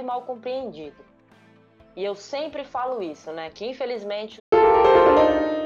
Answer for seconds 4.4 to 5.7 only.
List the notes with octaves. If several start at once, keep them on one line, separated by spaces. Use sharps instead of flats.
F4 A4
G4 A#4
G4 A#4
A4 C5
F4 A4
D4 F4
D#4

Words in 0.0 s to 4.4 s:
e mal compreendido. E eu sempre falo isso, né? Que infelizmente